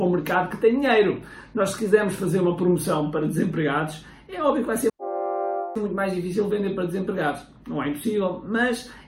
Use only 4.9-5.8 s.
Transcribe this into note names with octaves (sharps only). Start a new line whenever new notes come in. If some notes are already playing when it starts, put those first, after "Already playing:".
C4 D4 F4 G4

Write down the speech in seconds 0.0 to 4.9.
para um mercado que tem dinheiro. Nós, se quisermos fazer uma promoção para desempregados, é óbvio que vai ser